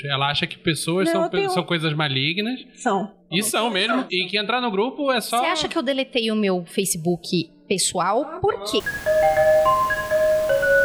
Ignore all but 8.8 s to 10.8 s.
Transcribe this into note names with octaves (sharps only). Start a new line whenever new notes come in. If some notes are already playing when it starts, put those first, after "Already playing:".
G#6
D#5
G5
D#5
C6
G#6
D#5
C#5
F#6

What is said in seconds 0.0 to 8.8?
Ela acha que pessoas Não, são, tenho- são coisas malignas. São. E são mesmo. E que entrar no grupo é só. Você acha que eu deletei o meu Facebook pessoal? Por quê?